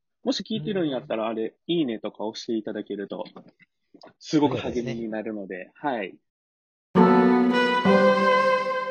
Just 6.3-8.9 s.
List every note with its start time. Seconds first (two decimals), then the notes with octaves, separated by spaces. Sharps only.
6.95 F#3 A#3 B3 A4
7.53 B4
7.85 G3 C5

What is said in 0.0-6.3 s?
もし聞いてるんやったら、あれ、いいねとか押していただけると、すごく励みになるので、はい。